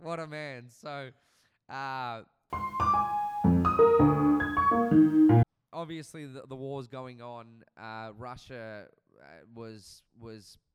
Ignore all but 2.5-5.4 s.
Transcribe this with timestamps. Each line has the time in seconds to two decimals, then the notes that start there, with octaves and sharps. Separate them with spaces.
2.53 C6
2.80 D6
2.94 G#5
3.44 F2
3.65 D#6
3.79 A#4
3.99 D2
4.40 G#6
4.57 C#6
4.71 A#3
4.91 D#3
5.29 A#2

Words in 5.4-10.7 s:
obviously, the, the war's going on. Uh, Russia uh, was was